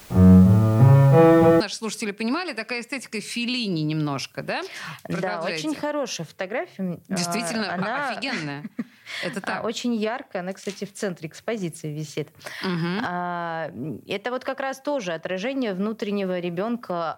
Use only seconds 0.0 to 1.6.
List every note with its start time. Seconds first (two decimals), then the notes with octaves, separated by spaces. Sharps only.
0.11 F#2
0.46 A2
0.80 C#3
1.15 E3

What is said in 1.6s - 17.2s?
наши слушатели понимали, такая эстетика Феллини немножко, да? Да, очень хорошая фотография. Действительно, она... офигенная. Это так. Очень ярко. Она, кстати, в центре экспозиции висит. Угу. Это вот как раз тоже отражение внутреннего ребенка